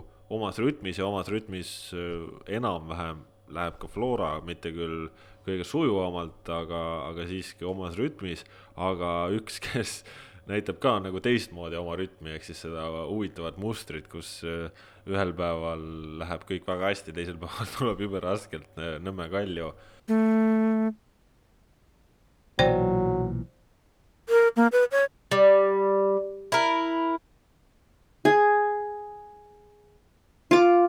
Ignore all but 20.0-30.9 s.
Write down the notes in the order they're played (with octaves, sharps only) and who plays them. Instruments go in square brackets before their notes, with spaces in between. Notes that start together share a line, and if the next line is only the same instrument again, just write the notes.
[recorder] A3
[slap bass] B1 A#2 E3 [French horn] F#3 [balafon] C5 D5 G5
[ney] A#4
A#3
B4
C#5
[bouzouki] G3
E4 A#4
[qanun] G#4
F4 D6